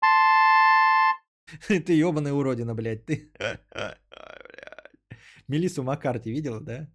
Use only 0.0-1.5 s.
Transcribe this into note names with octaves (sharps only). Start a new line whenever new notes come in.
A5 C6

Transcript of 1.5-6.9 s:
ты ебаная уродина, блядь. Ты... Мелиссу Маккарти видела, да?